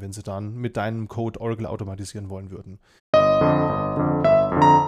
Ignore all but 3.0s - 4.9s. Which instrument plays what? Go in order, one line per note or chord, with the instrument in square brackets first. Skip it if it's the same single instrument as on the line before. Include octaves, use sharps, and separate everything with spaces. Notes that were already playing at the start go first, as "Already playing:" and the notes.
[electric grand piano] G1 D#5
F2 D3
G1
F2 D3
G1 E5
F2
D3
A#5